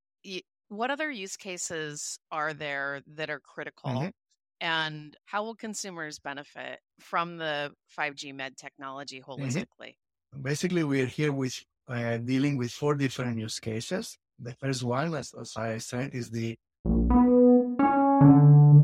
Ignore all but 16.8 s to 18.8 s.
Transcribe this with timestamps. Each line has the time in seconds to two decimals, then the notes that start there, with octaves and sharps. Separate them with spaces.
16.85 A#1
17.10 B3
17.79 C#4
18.21 D3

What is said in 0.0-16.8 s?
What other use cases are there that are critical? Mhm. And how will consumers benefit from the 5G med technology holistically? Basically, we're here with uh, dealing with four different use cases. The first one, as, as I said, is the